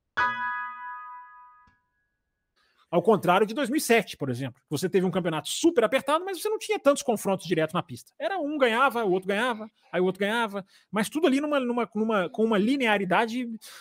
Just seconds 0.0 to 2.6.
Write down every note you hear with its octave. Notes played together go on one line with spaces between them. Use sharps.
B5 D#6 F#6 G#6